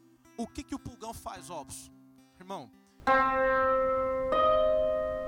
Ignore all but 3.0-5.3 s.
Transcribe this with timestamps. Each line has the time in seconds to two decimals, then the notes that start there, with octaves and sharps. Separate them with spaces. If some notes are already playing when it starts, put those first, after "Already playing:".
3.07 C4
4.32 D#5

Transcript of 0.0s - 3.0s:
O que, que o pulgão faz, óbvio? Irmão,